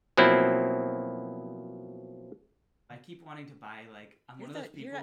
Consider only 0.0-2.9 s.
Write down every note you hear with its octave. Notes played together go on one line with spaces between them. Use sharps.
B2 F3 F#3 A#3 C4 E4